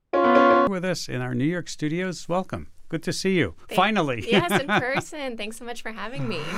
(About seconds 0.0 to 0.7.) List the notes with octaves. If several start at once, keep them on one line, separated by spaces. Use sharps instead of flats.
C#4 F4
B3
C#4
C#4